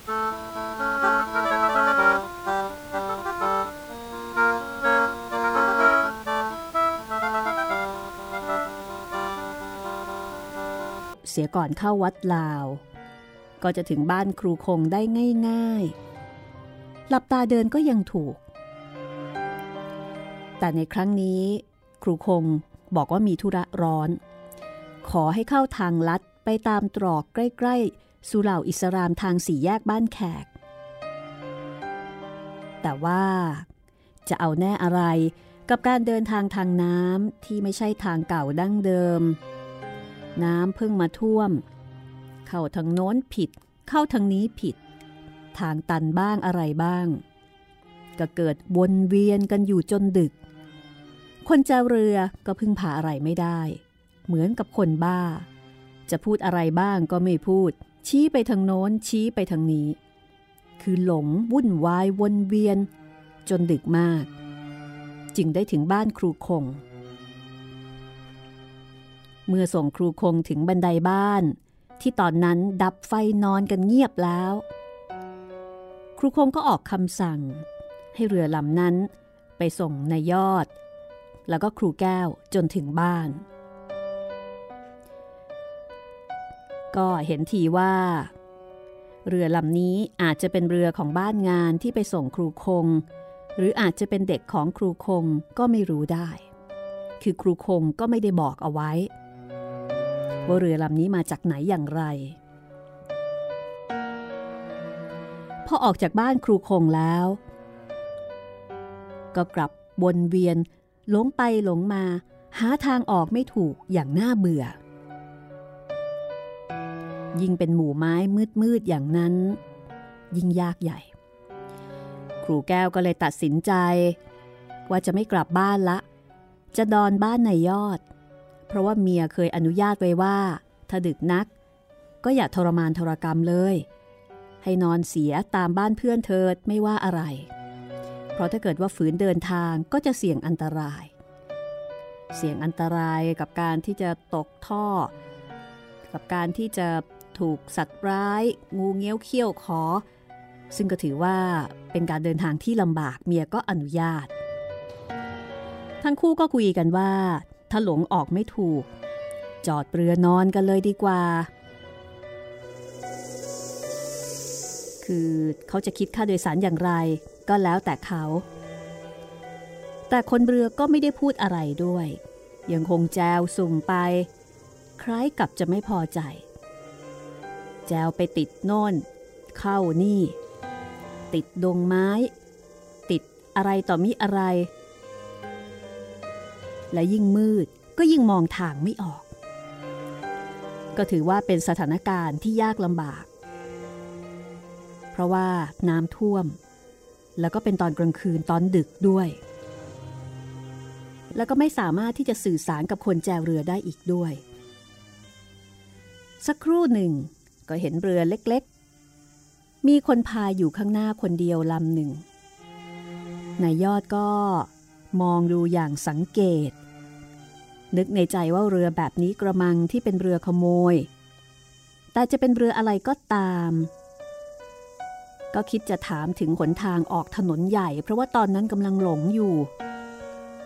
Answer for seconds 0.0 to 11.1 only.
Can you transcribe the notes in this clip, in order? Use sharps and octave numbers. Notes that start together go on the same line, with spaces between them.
A3 A4
E4
A3
C#4
A3 G4
A4
E4
A#4
D5
A3 C#5
E5
D5
C#4 E5
D5
G3 A#4
F4
G3 G4
D4
G3 G4
A4
F4
G4
G3 A4
D4
A#3
F4
A#3 A#4
C#4
A#3 C#5
F4
A#3 D5
A#4
C#4 A4
G4
E4 A#4
A3
A3 D5
E4
E4 E5
A3
E5
A3 F5
E5
E4 F5
G5
G3 F5
F4
G3
F5
D4
E5
G3
F4
G3 D5
D4
G3
F4
G3
D4
G3
F4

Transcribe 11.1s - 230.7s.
เสียก่อนเข้าวัดลาวก็จะถึงบ้านครูคงได้ง่ายๆ หลับตาเดินก็ยังถูกแต่ในครั้งนี้ครูคงบอกว่ามีธุระร้อนขอให้เข้าทางลัดไปตามตรอกใกล้ๆ สุเหร่าอิสรามทางสี่แยกบ้านแขกแต่ว่าจะเอาแน่อะไรกับการเดินทางทางน้ำที่ไม่ใช่ทางเก่าดั้งเดิมน้ำเพิ่งมาท่วมเข้าทางโน้นผิดเข้าทางนี้ผิดทางตันบ้างอะไรบ้างก็เกิดวนเวียนกันอยู่จนดึกคนเจ้าเรือก็พึ่งพาอะไรไม่ได้เหมือนกับคนบ้าจะพูดอะไรบ้างก็ไม่พูดชี้ไปทางโน้นชี้ไปทางนี้คือหลงวุ่นวายวนเวียนจนดึกมากจึงได้ถึงบ้านครูคงเมื่อส่งครูคงถึงบันไดบ้านที่ตอนนั้นดับไฟนอนกันเงียบแล้วครูคงก็ออกคำสั่งให้เรือลำนั้นไปส่งนายยอดแล้วก็ครูแก้วจนถึงบ้านก็เห็นทีว่าเรือลำนี้อาจจะเป็นเรือของบ้านงานที่ไปส่งครูคงหรืออาจจะเป็นเด็กของครูคงก็ไม่รู้ได้คือครูคงก็ไม่ได้บอกเอาไว้ว่าเรือลำนี้มาจากไหนอย่างไรพอออกจากบ้านครูคงแล้วก็กลับวนเวียนหลงไปหลงมาหาทางออกไม่ถูกอย่างน่าเบื่อยิ่งเป็นหมู่ไม้มืดๆอย่างนั้นยิ่งยากใหญ่ครูแก้วก็เลยตัดสินใจว่าจะไม่กลับบ้านละจะดอนบ้านในยอดเพราะว่าเมียเคยอนุญาตไว้ว่าถ้าดึกนักก็อย่าทรมานทรกรรมเลยให้นอนเสียตามบ้านเพื่อนเถิดไม่ว่าอะไรเพราะถ้าเกิดว่าฝืนเดินทางก็จะเสี่ยงอันตรายเสี่ยงอันตรายกับการที่จะตกท่อกับการที่จะถูกสัตว์ร้ายงูเงี้ยวเขี้ยวขอซึ่งก็ถือว่าเป็นการเดินทางที่ลำบากเมียก็อนุญาตทั้งคู่ก็คุยกันว่าถ้าหลงออกไม่ถูกจอดเรือนอนกันเลยดีกว่าคือเขาจะคิดค่าโดยสารอย่างไรก็แล้วแต่เขาแต่คนเรือก็ไม่ได้พูดอะไรด้วยยังคงแจวสุ่มไปคล้ายกับจะไม่พอใจแจวไปติดโน่นเข้านี่ติดดงไม้ติดอะไรต่อมิอะไรและยิ่งมืดก็ยิ่งมองทางไม่ออกก็ถือว่าเป็นสถานการณ์ที่ยากลำบากเพราะว่าน้ำท่วมแล้วก็เป็นตอนกลางคืนตอนดึกด้วยแล้วก็ไม่สามารถที่จะสื่อสารกับคนแจวเรือได้อีกด้วยสักครู่หนึ่งก็เห็นเรือเล็กๆ มีคนพายอยู่ข้างหน้าคนเดียวลำหนึ่งนายยอดก็มองดูอย่างสังเกตนึกในใจว่าเรือแบบนี้กระมังที่เป็นเรือขโมยแต่จะเป็นเรืออะไรก็ตามก็คิดจะถามถึงหนทางออกถนนใหญ่ เพราะว่าตอนนั้นกำลังหลงอยู่